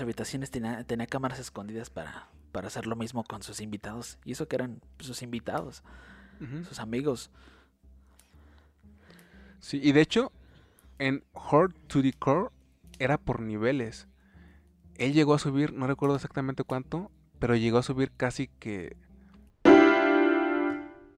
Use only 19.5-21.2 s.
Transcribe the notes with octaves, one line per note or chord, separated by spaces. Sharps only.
D4 E4 F4 G4